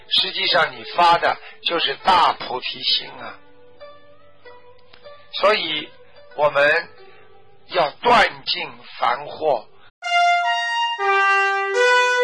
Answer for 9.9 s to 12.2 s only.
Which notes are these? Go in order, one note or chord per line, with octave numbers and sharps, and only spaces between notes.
F5
A#5
G4
B4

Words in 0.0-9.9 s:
实际上你发的就是大菩提心啊！所以我们要断尽烦惑，